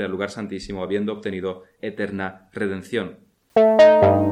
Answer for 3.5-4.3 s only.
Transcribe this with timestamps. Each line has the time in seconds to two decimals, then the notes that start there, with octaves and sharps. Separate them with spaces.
3.56 A3
3.79 D#4
4.02 G2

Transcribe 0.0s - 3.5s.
al lugar santísimo, habiendo obtenido eterna redención.